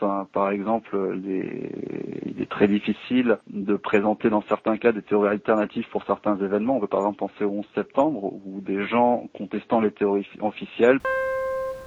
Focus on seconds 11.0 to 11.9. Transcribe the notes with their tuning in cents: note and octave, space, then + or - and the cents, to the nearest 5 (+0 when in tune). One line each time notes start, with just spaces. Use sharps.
C5 +10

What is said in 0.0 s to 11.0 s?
Hein. Par exemple, il est très difficile de présenter dans certains cas des théories alternatives pour certains événements. On peut par exemple penser au 11 septembre où des gens contestant les théories officielles